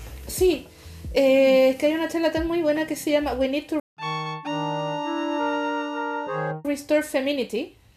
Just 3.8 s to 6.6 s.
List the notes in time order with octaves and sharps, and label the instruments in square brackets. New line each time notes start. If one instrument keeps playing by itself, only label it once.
[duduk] D#3 [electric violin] A5 C#6
[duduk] D#3 [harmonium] D4 [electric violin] A#5
[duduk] E4
A#4
A#4
[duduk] D#3 [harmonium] G#4 C5 C#5